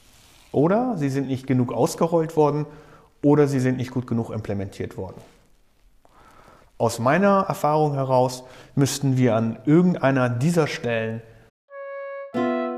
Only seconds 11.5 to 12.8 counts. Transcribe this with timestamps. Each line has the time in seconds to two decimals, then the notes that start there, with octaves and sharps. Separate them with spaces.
11.71 C#5
12.34 B3 F4 E5